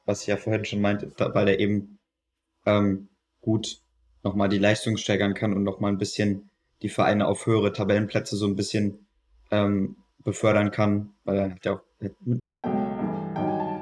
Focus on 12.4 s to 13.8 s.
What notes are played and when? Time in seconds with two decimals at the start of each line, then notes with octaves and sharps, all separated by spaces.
12.64 C#2 B2 F#3 A3 G5
12.99 G2 E3 A3
13.36 G2 D#3 F#3 G5
13.47 G#5
13.60 A5